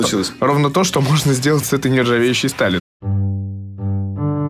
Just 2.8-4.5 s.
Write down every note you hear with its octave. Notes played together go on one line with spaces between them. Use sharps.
G2
G2
D3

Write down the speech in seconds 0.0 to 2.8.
получилось. ровно то, что можно сделать с этой нержавеющей сталью.